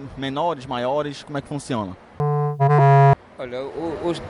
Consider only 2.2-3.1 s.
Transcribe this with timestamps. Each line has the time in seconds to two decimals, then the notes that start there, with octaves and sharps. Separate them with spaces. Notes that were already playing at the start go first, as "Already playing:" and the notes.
Already playing: D3
2.60 C#3
2.69 D3
2.79 C#3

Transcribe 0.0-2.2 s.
menores, maiores, como é que funciona?